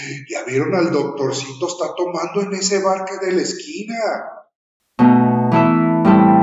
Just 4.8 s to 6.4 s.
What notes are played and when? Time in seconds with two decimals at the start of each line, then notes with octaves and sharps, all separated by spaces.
4.99 B2 A3 D#4
5.52 E3 A3 E4 A4 E5
6.05 A2 G3 C4 E4 A4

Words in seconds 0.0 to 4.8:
ya vieron al doctorcito está tomando en ese bar que de la esquina.